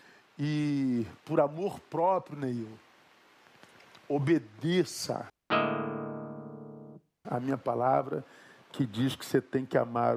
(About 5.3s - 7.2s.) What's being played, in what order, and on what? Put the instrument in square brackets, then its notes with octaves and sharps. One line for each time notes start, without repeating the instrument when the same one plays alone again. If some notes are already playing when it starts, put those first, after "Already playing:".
[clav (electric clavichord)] A2 D3 G#3 A#3 D#5 E5